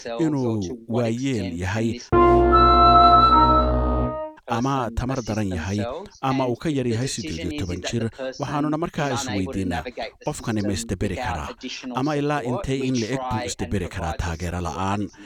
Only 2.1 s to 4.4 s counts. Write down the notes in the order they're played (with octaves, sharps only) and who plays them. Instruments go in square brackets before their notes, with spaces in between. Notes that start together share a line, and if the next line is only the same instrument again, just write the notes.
[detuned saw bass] B1 [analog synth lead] F4
[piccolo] E6
[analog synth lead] D#4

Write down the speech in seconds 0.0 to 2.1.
inuu waayeel yahay